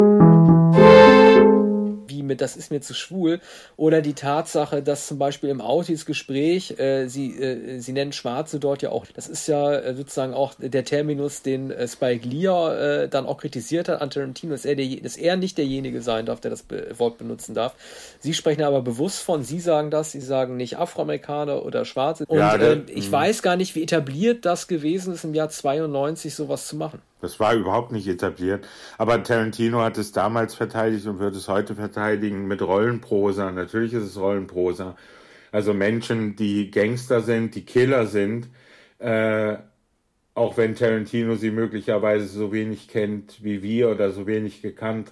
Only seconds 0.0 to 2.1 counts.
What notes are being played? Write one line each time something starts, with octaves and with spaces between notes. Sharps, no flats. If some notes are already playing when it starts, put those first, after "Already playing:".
Already playing: G#3
E3
E3
G#3 A4 C5
C4
G#3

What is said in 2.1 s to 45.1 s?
wie mit das ist mir zu schwul, oder die Tatsache, dass zum Beispiel im Autis-Gespräch, äh, sie, äh, sie nennen Schwarze dort ja auch, das ist ja äh, sozusagen auch der Terminus, den äh, Spike Lee äh, dann auch kritisiert hat an Tarantino, dass er, der, dass er nicht derjenige sein darf, der das Wort benutzen darf. Sie sprechen aber bewusst von, Sie sagen das, Sie sagen nicht Afroamerikaner oder Schwarze. Und ja, der, äh, ich hm. weiß gar nicht, wie etabliert das gewesen ist, im Jahr 92 sowas zu machen. Das war überhaupt nicht etabliert. Aber Tarantino hat es damals verteidigt und wird es heute verteidigen mit Rollenprosa. Natürlich ist es Rollenprosa. Also Menschen, die Gangster sind, die Killer sind, äh, auch wenn Tarantino sie möglicherweise so wenig kennt wie wir oder so wenig gekannt